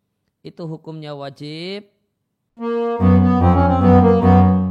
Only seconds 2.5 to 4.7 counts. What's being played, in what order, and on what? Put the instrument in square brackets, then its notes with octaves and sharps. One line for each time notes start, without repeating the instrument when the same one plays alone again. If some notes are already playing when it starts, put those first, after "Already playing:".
[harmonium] A#3
[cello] F#2 [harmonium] B3
[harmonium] B3
[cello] F2 [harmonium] C4
[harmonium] C#4
C4
[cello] F#2 [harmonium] B3
[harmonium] A#3
[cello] F#2 [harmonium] B3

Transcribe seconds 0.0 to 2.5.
itu hukumnya wajib.